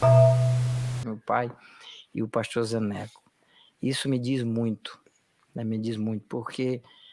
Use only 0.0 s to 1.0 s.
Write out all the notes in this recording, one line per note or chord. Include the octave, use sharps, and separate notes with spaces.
B2 E5 A#5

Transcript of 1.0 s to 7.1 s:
meu pai, e o pastor Zeneco. Isso me diz muito, né? me diz muito, porque